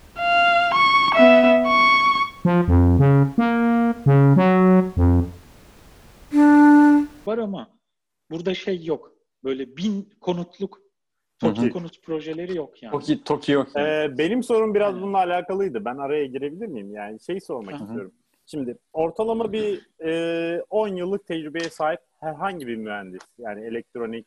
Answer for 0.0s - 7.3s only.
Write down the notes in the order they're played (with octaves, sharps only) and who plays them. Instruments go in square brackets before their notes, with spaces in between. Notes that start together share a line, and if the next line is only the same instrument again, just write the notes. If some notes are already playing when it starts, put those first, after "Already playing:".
[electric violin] F5
C#6
B3 E5
C#6
[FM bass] F3
F2
C#3
A#3
C#3
F#3
F2
[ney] D4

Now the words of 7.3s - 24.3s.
var ama burada şey yok. Böyle bin konutluk TOKİ konut projeleri yok yani. TOKİ, TOKİ yok. Yani. Ee, benim sorum biraz bununla alakalıydı. Ben araya girebilir miyim? Yani şey sormak Hı-hı. istiyorum. Şimdi ortalama bir e, 10 yıllık tecrübeye sahip herhangi bir mühendis yani elektronik,